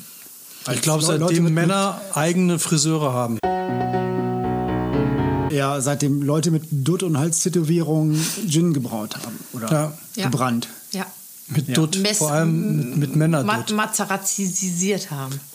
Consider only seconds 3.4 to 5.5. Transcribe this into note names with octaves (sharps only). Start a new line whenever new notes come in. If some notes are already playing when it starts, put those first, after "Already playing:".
F#3 F#4
B2
F#4
F#3
B2
B1
B1
C#3 A3
F#2